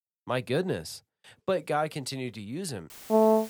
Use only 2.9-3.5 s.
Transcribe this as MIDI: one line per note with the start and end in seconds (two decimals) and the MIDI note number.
3.10 3.40 57